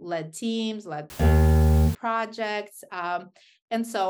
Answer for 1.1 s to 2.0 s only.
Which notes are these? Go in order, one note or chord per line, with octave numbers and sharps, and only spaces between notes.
D#2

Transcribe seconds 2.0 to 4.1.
projects, um, and so